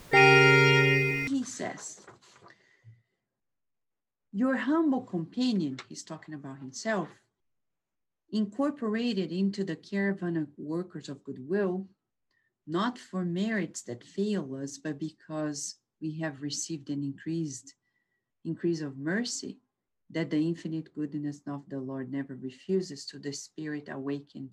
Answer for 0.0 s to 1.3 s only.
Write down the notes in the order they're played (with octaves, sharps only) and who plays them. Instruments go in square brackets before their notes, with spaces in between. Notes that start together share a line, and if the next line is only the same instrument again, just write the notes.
[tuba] C#3 [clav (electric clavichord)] G4 [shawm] A#4 [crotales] C7 D#7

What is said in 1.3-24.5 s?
he says, Your humble companion, he's talking about himself, incorporated into the caravan of workers of goodwill, not for merits that fail us, but because we have received an increased increase of mercy, that the infinite goodness of the Lord never refuses to the spirit awakened